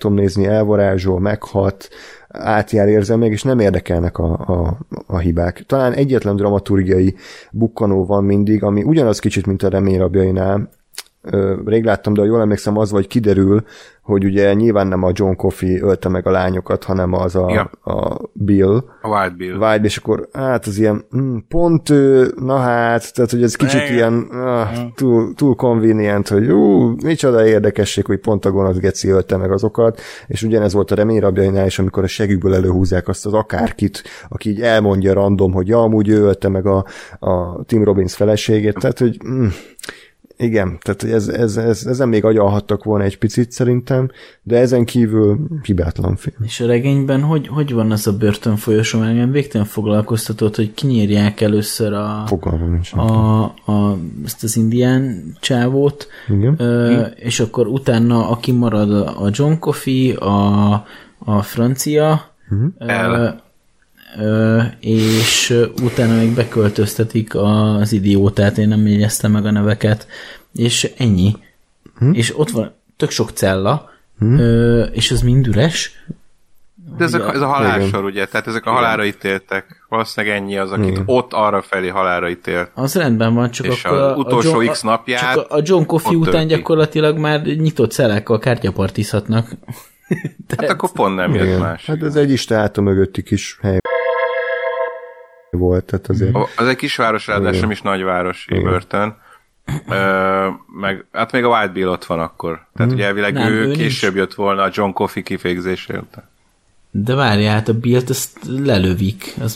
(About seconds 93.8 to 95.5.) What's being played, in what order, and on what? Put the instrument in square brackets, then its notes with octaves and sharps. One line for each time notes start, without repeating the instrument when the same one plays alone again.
[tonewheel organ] B4 C5 E5 A#5 C6 G#6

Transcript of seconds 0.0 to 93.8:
tudom nézni, elvarázsol, meghat, átjár érzelmek, és nem érdekelnek a, a, a hibák. Talán egyetlen dramaturgiai bukkanó van mindig, ami ugyanaz kicsit, mint a reményrabjainál, Ö, rég láttam, de jól emlékszem, az vagy kiderül, hogy ugye nyilván nem a John Coffey ölte meg a lányokat, hanem az a, Ja. a Bill, A Wild Bill. Vibe, és akkor hát az ilyen, mm, pont ő, na hát, tehát hogy ez kicsit Igen. ilyen ah, túl, túl convenient, hogy ú, micsoda érdekesség, hogy pont a gonosz geci ölte meg azokat, és ugyanez volt a reményrabjainál is, amikor a segükből előhúzzák azt az akárkit, aki így elmondja random, hogy ja, amúgy ő ölte meg a, a Tim Robbins feleségét, tehát hogy mm, Igen, tehát ez, ez, ez, ezen még agyalhattak volna egy picit szerintem, de ezen kívül hibátlan film. És a regényben hogy, hogy van az a börtönfolyosó? Engem végtelen foglalkoztatott, hogy kinyírják először a, Fogalmam nincs. a, a, ezt az indián csávót, Igen. ö, és akkor utána aki marad a John Coffey, a, a francia, ö, El. És utána még beköltöztetik az idiótát, én nem jegyeztem meg a neveket, és ennyi. És ott van tök sok cella, ö, és ez mind üres, De ez a, ez a halálsor, ugye? Tehát ezek a halálra ítéltek. Valószínűleg ennyi az, akit Igen. ott arra felé halálra ítélt. Az rendben van, csak És akkor az a, utolsó a John, X napját csak a John Coffey után tölti. gyakorlatilag már nyitott cellákkal kártyapartizhatnak. Hát akkor pont nem jött Igen. más. Hát ez egy Isten háta mögötti kis hely